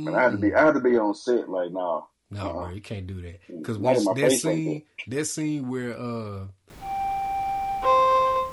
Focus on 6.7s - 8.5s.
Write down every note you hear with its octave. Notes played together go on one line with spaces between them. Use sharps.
G5
C5